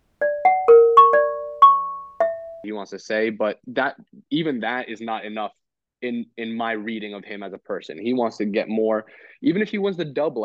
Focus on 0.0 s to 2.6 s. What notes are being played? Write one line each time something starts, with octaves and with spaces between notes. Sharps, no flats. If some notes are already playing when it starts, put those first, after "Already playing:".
D5
F#5
A#4
C#6
D5
C#6
E5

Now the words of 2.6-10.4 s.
he wants to say, but that even that is not enough in in my reading of him as a person. He wants to get more. Even if he wins the double,